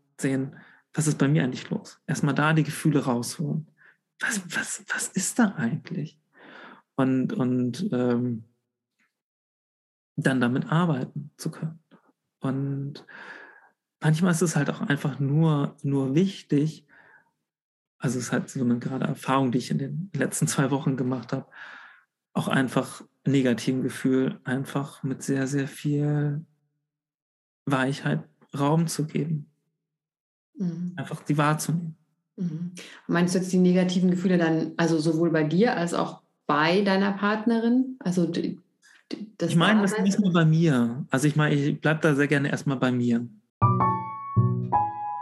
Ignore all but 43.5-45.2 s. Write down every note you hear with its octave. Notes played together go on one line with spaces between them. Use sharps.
B2 F#3 B5 D6
A5 C#6
B2 F#3
G#5 B5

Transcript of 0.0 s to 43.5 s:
sehen, was ist bei mir eigentlich los? Erstmal da die Gefühle rausholen. Was, was, was ist da eigentlich? Und, und ähm, dann damit arbeiten zu können. Und manchmal ist es halt auch einfach nur, nur wichtig, also es ist halt so eine gerade Erfahrung, die ich in den letzten zwei Wochen gemacht habe, auch einfach negativen Gefühl einfach mit sehr, sehr viel Weichheit Raum zu geben. Mhm. Einfach die wahrzunehmen. Mhm. Meinst du jetzt die negativen Gefühle dann, also sowohl bei dir als auch bei deiner Partnerin? Also das ich meine, das ist nicht nur bei mir. Also ich meine, ich bleibe da sehr gerne erstmal bei mir.